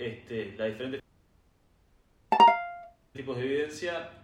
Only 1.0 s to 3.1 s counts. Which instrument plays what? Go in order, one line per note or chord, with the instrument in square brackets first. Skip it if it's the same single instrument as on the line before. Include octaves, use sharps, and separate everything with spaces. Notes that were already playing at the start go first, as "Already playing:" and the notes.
[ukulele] A5
A#5
F5